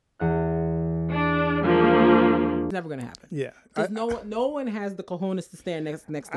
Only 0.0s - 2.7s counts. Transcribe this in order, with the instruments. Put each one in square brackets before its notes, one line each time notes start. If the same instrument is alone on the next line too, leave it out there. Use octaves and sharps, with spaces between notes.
[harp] E2 F#5 F#6
[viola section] D4
[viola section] F3 A#3 [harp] G3 G#3 D4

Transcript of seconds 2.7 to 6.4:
never gonna happen. Yeah, I, Because no one, no one has the cojones to stand next next to